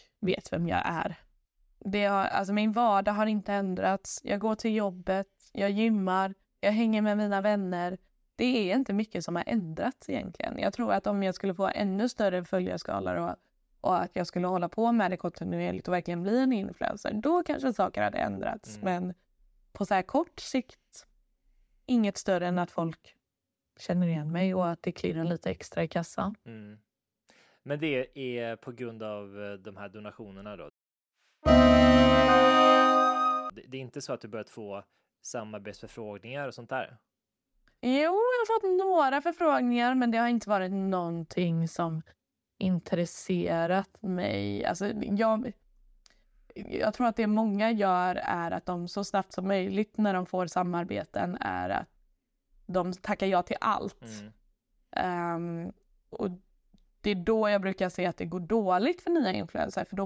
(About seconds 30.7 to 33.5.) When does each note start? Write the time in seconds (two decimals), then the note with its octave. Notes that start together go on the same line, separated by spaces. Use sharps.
31.46 D2 B3 C4 D#4 D#5 E5
32.27 C5 F#5 D#6 G6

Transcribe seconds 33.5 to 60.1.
Det är inte så att du börjat få samarbetsförfrågningar och sånt där? Jo, jag har fått några förfrågningar, men det har inte varit någonting som intresserat mig. Alltså, jag, jag tror att det många gör är att de så snabbt som möjligt när de får samarbeten är att de tackar ja till allt. Mm. Um, och det är då jag brukar se att det går dåligt för nya influencers, för då